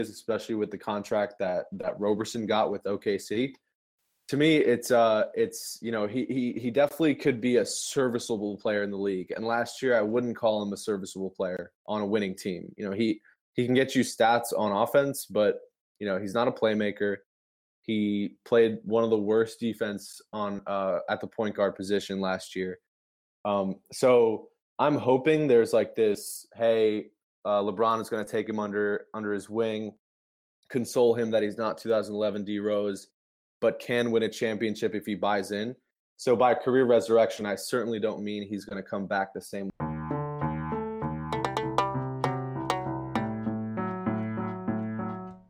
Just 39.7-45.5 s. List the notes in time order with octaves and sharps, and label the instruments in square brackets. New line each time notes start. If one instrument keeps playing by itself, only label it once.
[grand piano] D#2
D3
D#2
A3
D#2
[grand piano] C2 [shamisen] A3
[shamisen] G3
A3
[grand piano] C2
[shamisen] G3
[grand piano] C3
[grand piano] C3 [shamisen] F#3
[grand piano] C2
[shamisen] F#3
[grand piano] C2
[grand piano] A2 [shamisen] G3
[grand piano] A2
F#3
A2
F#3
A2
F#3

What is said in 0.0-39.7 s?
is, especially with the contract that that Roberson got with OKC. To me, it's uh, it's you know, he he he definitely could be a serviceable player in the league. And last year, I wouldn't call him a serviceable player on a winning team. You know, he he can get you stats on offense, but you know, he's not a playmaker. He played one of the worst defense on uh, at the point guard position last year. Um, so I'm hoping there's like this, hey, uh, LeBron is going to take him under under his wing, console him that he's not 2011 D Rose, but can win a championship if he buys in. So by career resurrection, I certainly don't mean he's going to come back the same